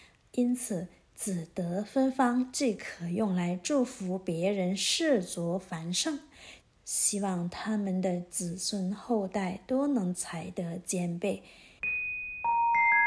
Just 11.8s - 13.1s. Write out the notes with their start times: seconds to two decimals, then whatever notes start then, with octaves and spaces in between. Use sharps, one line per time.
11.83 D#7
12.44 A#5
12.75 C7
12.92 G#6